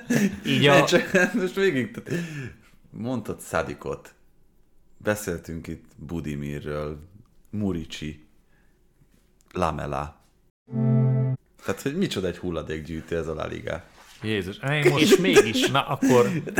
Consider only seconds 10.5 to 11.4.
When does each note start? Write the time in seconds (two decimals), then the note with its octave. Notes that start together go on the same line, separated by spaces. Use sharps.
10.70 C3 A3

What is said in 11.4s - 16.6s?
Tehát, hogy micsoda egy hulladékgyűjtő ez a La Liga. Jézus. Én most... és mégis. Na, akkor